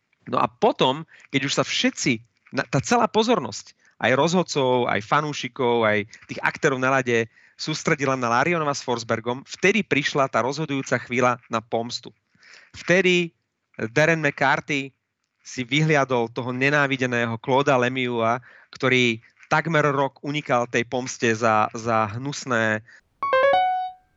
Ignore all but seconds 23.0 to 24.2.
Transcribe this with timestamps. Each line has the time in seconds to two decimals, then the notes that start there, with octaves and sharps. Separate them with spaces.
23.23 C#6
23.33 C5
23.43 C#5
23.53 F#5